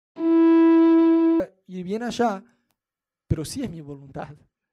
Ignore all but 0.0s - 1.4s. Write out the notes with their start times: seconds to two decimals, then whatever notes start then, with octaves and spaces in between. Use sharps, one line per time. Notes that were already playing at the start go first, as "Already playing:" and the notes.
0.21 E4